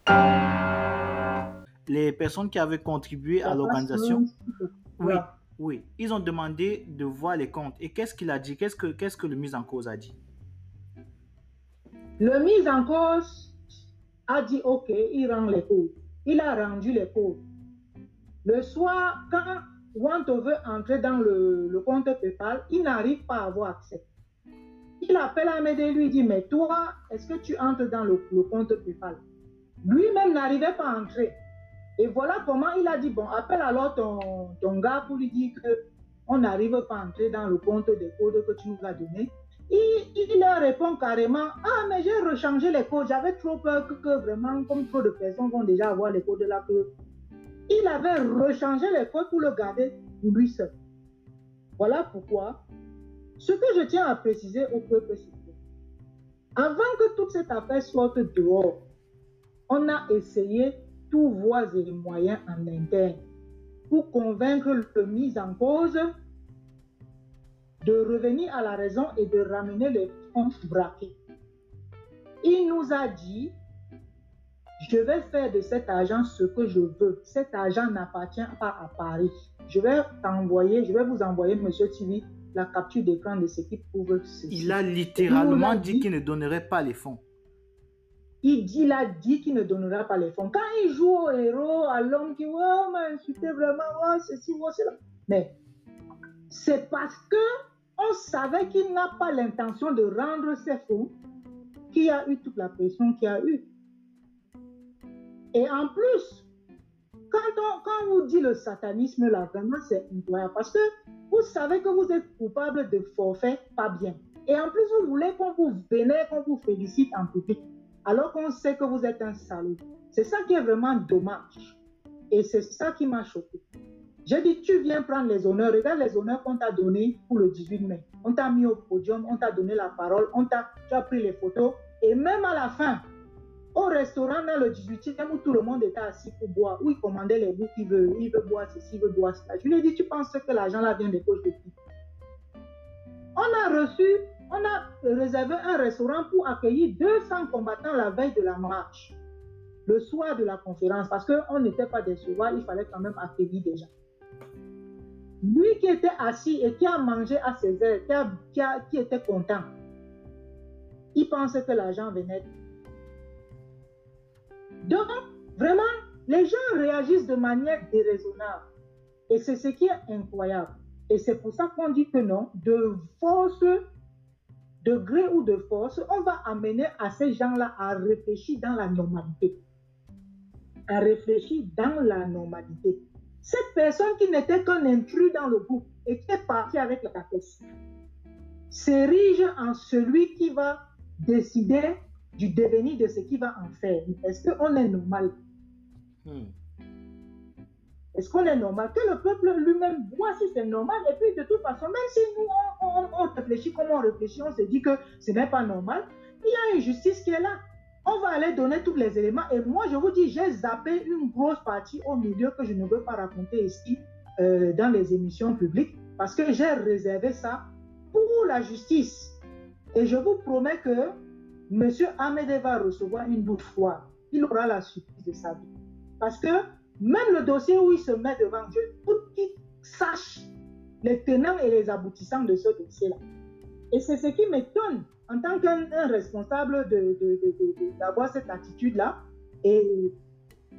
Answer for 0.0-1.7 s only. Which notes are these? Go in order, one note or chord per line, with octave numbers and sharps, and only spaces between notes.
G1 F#2 G3 G4 F6 F7